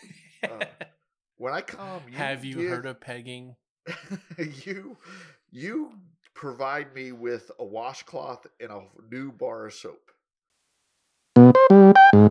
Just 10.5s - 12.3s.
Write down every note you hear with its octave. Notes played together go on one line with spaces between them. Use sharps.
B2
C5
G3
G5
G#2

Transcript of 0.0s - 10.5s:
uh, when I come, you have you give- heard of pegging? you you provide me with a washcloth and a new bar of soap.